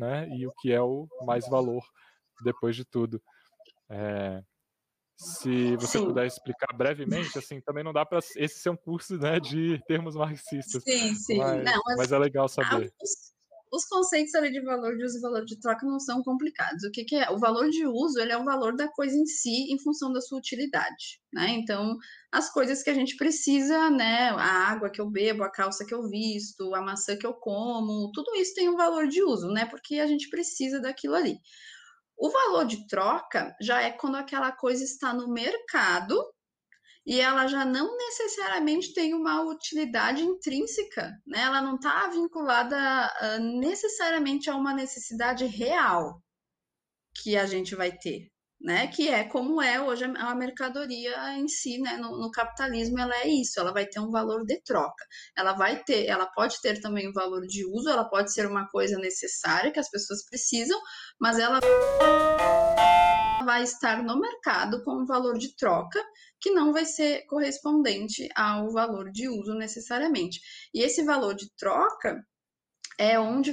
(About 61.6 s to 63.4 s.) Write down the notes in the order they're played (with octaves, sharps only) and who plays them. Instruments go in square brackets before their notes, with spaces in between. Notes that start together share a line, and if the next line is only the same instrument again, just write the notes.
[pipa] B3 [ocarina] B4
[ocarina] C#5
[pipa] D#4 [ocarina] D5
[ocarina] D#5
[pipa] F3 [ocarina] E5
[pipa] A3 [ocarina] F5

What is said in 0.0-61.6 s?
né? E o que é o mais valor depois de tudo. É, se você sim. puder explicar brevemente, assim, também não dá para esse ser um curso né, de termos marxistas. Sim, sim. Mas, não, mas, mas é legal saber. Os, os conceitos ali de valor de uso e valor de troca não são complicados. O que, que, é? O valor de uso ele é o valor da coisa em si em função da sua utilidade, né? Então, as coisas que a gente precisa, né? A água que eu bebo, a calça que eu visto, a maçã que eu como, tudo isso tem um valor de uso, né? Porque a gente precisa daquilo ali. O valor de troca já é quando aquela coisa está no mercado e ela já não necessariamente tem uma utilidade intrínseca, né? Ela não está vinculada uh, necessariamente a uma necessidade real que a gente vai ter, né? Que é como é hoje a mercadoria em si, né? No, no, capitalismo ela é isso, ela vai ter um valor de troca. Ela vai ter, ela pode ter também um valor de uso, ela pode ser uma coisa necessária que as pessoas precisam, mas ela